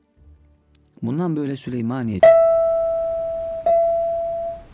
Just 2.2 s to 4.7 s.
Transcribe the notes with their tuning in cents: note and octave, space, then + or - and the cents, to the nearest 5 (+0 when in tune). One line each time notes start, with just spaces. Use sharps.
E5 +5
E5 +30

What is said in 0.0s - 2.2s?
Bundan böyle Süleymaniye